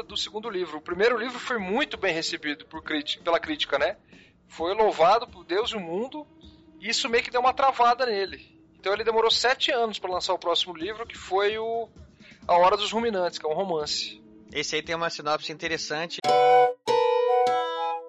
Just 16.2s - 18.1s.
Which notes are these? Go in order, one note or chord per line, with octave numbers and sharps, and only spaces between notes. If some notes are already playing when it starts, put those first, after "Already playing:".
D3 B4 F#5
A#4 B4 A5
F#5
E4
G#5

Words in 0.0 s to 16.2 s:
do segundo livro. O primeiro livro foi muito bem recebido por críti- pela crítica, né? Foi louvado por Deus e o mundo, e isso meio que deu uma travada nele. Então ele demorou sete anos para lançar o próximo livro, que foi o A Hora dos Ruminantes, que é um romance. Esse aí tem uma sinopse interessante.